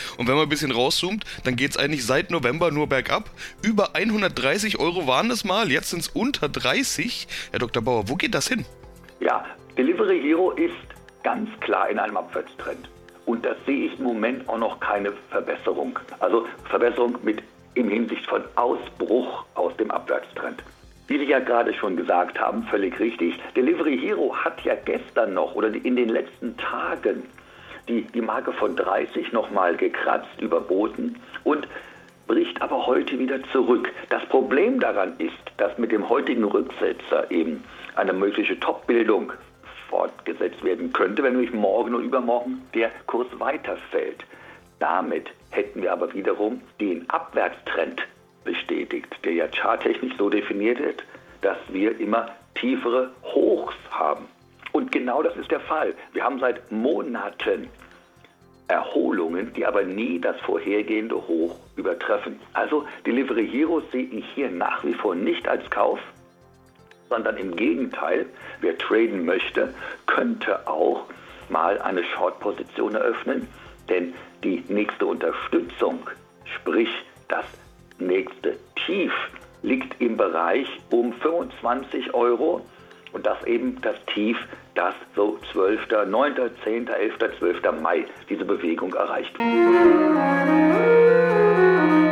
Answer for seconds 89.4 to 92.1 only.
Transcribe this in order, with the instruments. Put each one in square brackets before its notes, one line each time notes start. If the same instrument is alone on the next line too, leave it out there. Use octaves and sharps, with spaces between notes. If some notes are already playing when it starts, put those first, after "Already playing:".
Already playing: [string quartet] A#3
[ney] F4
[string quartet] F#3 [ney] F4
[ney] D#4
[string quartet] F3 [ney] C#4
[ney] D#4
A#4
B4
G#4
F#4
D#4
D#4